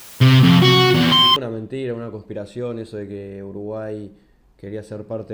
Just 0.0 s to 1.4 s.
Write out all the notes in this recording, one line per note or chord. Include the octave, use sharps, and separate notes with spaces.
C3
F2
F#4
E2
C6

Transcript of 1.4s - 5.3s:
una mentira, una conspiración, eso de que Uruguay quería ser parte